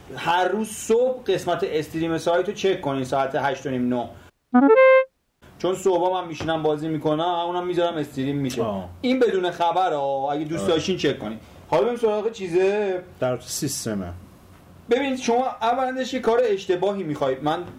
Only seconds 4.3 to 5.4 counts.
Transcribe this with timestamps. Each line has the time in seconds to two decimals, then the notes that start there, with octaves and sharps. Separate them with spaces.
4.54 B3
4.61 C#4
4.69 A4
4.76 C5